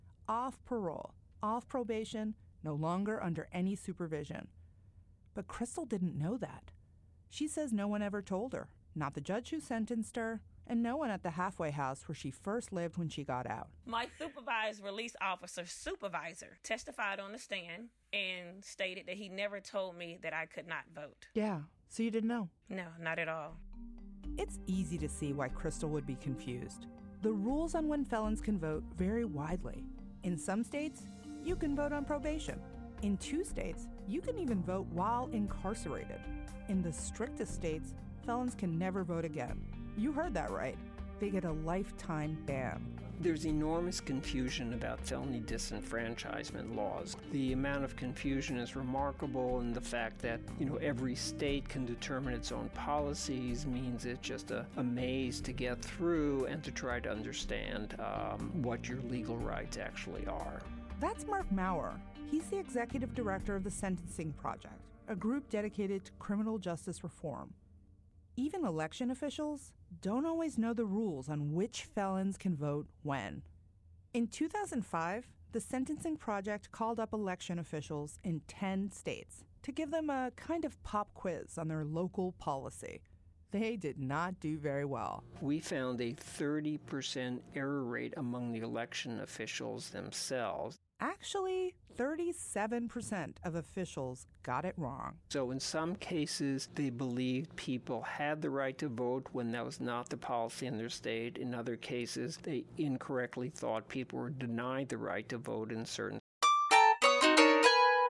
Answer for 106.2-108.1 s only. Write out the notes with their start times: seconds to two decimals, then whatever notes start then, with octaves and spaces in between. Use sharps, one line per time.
106.43 D6
106.71 A4 G5 A5 A#5
107.02 B3 C#5 D#6
107.21 C4 D#4 F#4
107.37 D4 D#4 A#4 C#5
107.63 A#4 B4 F#5 G#5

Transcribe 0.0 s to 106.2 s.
Off parole, off probation, no longer under any supervision. But Crystal didn't know that. She says no one ever told her, not the judge who sentenced her, and no one at the halfway house where she first lived when she got out. My supervised release officer supervisor testified on the stand and stated that he never told me that I could not vote. Yeah, so you didn't know? No, not at all. It's easy to see why Crystal would be confused. The rules on when felons can vote vary widely. In some states, you can vote on probation. In two states, you can even vote while incarcerated. In the strictest states, felons can never vote again. You heard that right. They get a lifetime ban. There's enormous confusion about felony disenfranchisement laws. The amount of confusion is remarkable, and the fact that you know every state can determine its own policies means it's just a, a maze to get through and to try to understand um, what your legal rights actually are. That's Marc Mauer. He's the executive director of the Sentencing Project, a group dedicated to criminal justice reform. Even election officials don't always know the rules on which felons can vote when. In 2005, the Sentencing Project called up election officials in 10 states to give them a kind of pop quiz on their local policy. They did not do very well. We found a 30% error rate among the election officials themselves Actually, 37% of officials got it wrong. So, in some cases, they believed people had the right to vote when that was not the policy in their state. In other cases, they incorrectly thought people were denied the right to vote in certain